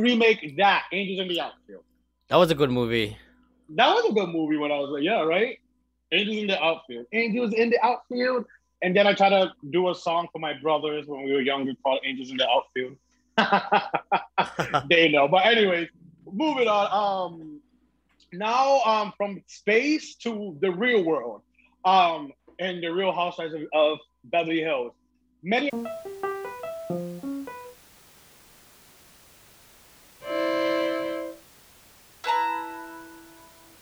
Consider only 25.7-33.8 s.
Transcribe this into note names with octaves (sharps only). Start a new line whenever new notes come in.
A#3
E5
G4
G4
B4
E5
F3
C#4
B4
E4 C5 D5
E4 B4 A5 A#5